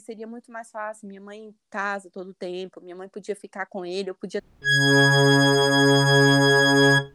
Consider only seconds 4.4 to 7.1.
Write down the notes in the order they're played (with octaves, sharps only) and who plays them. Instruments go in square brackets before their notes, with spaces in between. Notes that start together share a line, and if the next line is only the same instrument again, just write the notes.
[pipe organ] C#3 G#6